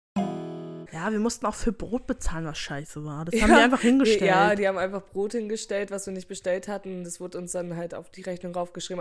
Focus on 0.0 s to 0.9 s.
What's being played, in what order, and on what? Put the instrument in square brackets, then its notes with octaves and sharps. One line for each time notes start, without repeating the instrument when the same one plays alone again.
[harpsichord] E2 B2 G#5 [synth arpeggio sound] G3 F5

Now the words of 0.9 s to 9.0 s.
Ja, wir mussten auch für Brot bezahlen, was scheiße war. Das haben die einfach hingestellt. Ja, die haben einfach Brot hingestellt, was wir nicht bestellt hatten. Das wurde uns dann halt auf die Rechnung raufgeschrieben.